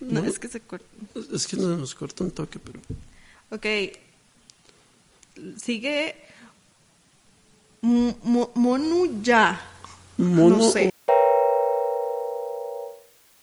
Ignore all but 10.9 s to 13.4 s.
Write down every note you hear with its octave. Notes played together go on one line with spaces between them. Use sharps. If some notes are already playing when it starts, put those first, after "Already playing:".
A#4 B4 C#5 E5 G5 A#5